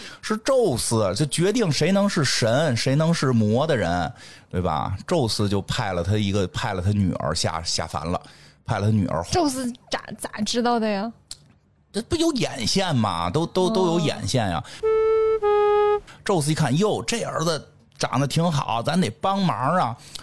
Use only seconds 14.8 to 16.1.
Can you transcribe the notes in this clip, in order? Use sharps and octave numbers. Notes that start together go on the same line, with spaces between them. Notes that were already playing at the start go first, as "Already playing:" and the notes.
A4
G#4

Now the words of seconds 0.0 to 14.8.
是宙斯，就决定谁能是神，谁能是魔的人，对吧？宙斯就派了他一个，派了他女儿下下凡了。派了他女儿。宙斯咋咋知道的呀？这不有眼线吗？都都都有眼线呀！